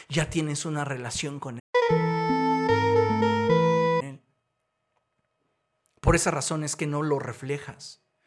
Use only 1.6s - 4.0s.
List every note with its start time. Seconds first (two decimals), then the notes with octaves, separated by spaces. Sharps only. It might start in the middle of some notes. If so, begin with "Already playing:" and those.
1.74 B4
1.82 A#4
1.89 E3 A4
2.29 C4
2.69 G#2 A#4
2.96 A4
3.09 A3
3.22 A#4
3.49 E3 B4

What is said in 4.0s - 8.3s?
Él. Por esa razón es que no lo reflejas.